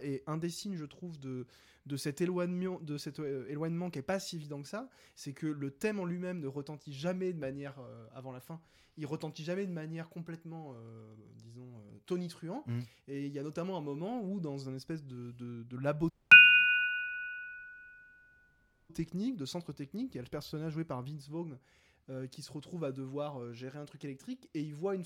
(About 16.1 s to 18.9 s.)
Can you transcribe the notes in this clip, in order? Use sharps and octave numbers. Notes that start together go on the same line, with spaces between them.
F#6 D#7 F7